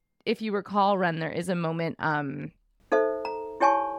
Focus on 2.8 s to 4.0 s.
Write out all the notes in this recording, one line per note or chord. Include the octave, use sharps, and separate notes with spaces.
D#4 A4 C5 E5
A#5
E4 G4 C#5 G#5 A5 C#6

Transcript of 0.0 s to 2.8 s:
if you recall, Wren, there is a moment um